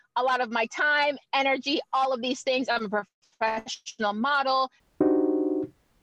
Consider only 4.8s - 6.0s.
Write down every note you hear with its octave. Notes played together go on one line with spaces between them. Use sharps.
D4 D#4 F#4 G4 C5